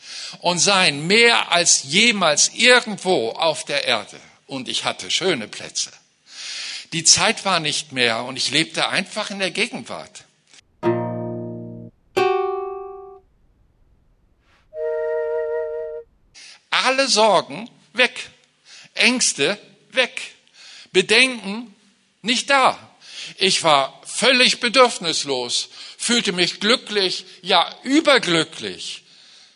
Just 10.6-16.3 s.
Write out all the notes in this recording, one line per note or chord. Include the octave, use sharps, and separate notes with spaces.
A#2 F3 D#4
F#4 G4
A#4 D#5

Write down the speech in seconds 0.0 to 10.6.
und sein mehr als jemals irgendwo auf der Erde. Und ich hatte schöne Plätze. Die Zeit war nicht mehr und ich lebte einfach in der Gegenwart.